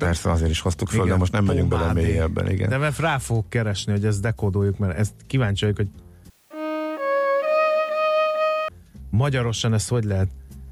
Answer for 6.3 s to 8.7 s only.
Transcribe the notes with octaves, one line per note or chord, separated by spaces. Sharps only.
D#4
C#5
D#5
D#5
D#5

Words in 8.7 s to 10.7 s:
magyarosan ezt hogy lehet